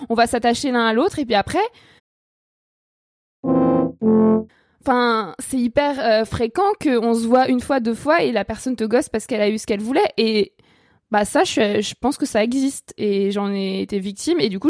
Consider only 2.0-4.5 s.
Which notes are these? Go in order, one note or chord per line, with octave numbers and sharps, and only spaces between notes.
F2 A#2 E3 C4 C#4
F2 C3 A3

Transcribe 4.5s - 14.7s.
Enfin, c'est hyper euh, fréquent qu'on se voit une fois, deux fois et la personne te gosse parce qu'elle a eu ce qu'elle voulait. Et bah ça, je, pense que ça existe et j'en ai été victime et du coup,